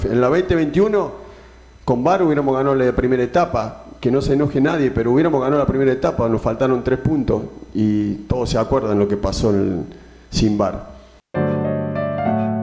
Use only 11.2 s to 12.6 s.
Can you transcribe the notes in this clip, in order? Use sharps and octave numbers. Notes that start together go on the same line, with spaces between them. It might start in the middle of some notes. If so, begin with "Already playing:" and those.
G2 D3 F#3 A3 C5 D5
C#5 D#5
D5 E5
F5
A2 F#3 A3 E5 F#5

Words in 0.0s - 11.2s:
En la 2021, con VAR hubiéramos ganado la primera etapa, que no se enoje nadie, pero hubiéramos ganado la primera etapa, nos faltaron tres puntos y todos se acuerdan lo que pasó en- sin VAR.